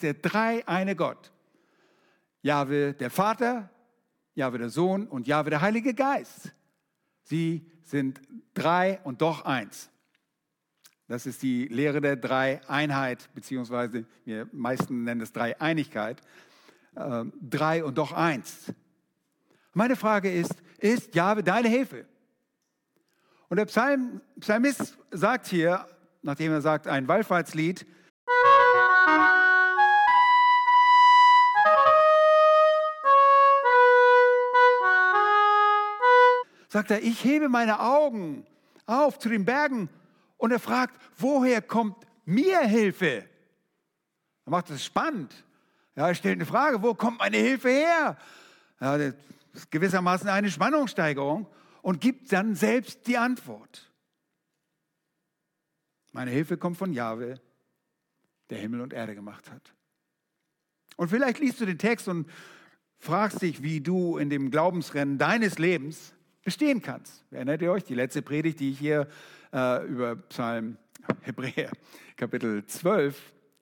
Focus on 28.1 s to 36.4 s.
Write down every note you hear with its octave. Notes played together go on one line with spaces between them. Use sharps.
B4
C#5
B4
F#4
F#4
D#4
F#4
G#5
B5
B5
G#5
D#5
C#5
D#5
C#5
B4
B4
F#4
G#4
B4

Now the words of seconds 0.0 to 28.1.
der dreieine Gott. Jahwe der Vater, Jahwe der Sohn und Jahwe der Heilige Geist. Sie sind drei und doch eins. Das ist die Lehre der Dreieinheit, beziehungsweise wir meisten nennen es Dreieinigkeit. Äh, drei und doch eins. Meine Frage ist, ist Jahwe deine Hilfe? Und der Psalm, Psalmist sagt hier, nachdem er sagt, ein Wallfahrtslied,